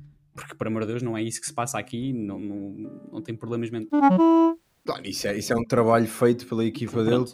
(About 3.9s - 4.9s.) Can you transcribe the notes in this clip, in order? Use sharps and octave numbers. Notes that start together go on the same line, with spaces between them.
D4
C#4
F#3
E4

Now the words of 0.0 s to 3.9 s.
porque, por amor de Deus, não é isso que se passa aqui, não, não, não tem problemas mentais.